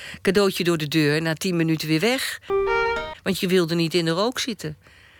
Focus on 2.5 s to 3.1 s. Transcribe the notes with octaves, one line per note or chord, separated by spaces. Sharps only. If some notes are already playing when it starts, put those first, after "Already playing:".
Already playing: G4
A#4
D#4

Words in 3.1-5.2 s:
Want je wilde niet in de rook zitten.